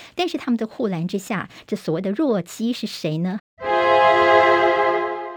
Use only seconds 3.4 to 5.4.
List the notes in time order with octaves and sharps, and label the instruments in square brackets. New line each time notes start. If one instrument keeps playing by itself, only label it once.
[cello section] F4 G#4 C5 E5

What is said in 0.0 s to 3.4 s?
但是他们的护栏之下，这所谓的弱鸡是谁呢？